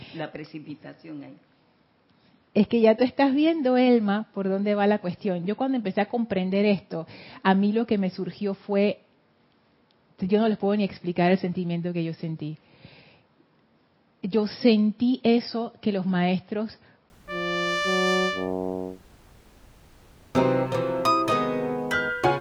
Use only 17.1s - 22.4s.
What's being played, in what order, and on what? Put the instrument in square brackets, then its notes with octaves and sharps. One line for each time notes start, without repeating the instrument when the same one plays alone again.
[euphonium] F3 [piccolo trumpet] D5
[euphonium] F#3
F#2
[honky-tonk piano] C3 F#3 [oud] E3 C4 D#4
[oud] E3 F3
[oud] E4 [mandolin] D#6
[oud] D#3 G#3 B3 [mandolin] D#5
[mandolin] B4 [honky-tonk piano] F6 G6
[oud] C#3 [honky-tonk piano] F4 F#5 G#5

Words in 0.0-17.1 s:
La precipitación ahí. Es que ya tú estás viendo, Elma, por dónde va la cuestión. Yo cuando empecé a comprender esto, a mí lo que me surgió fue, yo no les puedo ni explicar el sentimiento que yo sentí yo sentí eso que los maestros